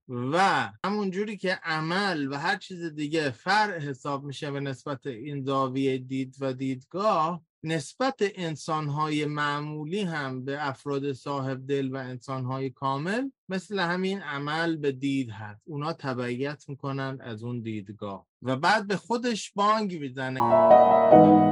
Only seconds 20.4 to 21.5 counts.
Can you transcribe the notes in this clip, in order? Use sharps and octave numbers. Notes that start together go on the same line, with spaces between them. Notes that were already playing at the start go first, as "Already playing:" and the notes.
Already playing: A#2 G#5 A#5 B5 C#6
E5
D#5 F#5
E5
G#2 E3 B3 D#5 F#5